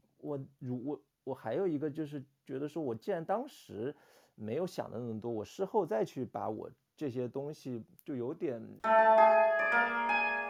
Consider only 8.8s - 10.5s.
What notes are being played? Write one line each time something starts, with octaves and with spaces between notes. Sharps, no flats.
A3
A5
G#4
D5
A#3
G#5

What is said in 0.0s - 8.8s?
我如我我还有一个就是觉得说，我既然当时没有想的那么多，我事后再去把我这些东西就有点